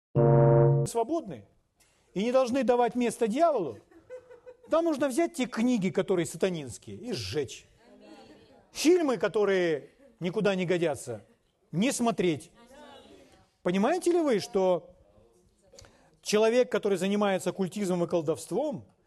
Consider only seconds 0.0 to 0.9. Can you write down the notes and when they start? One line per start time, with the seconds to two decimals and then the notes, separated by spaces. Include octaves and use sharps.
0.16 A#2 C#3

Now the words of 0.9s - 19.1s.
свободны и не должны давать место дьяволу, там нужно взять те книги, которые сатанинские, и сжечь. Фильмы, которые никуда не годятся, не смотреть. Понимаете ли вы, что человек, который занимается оккультизмом и колдовством,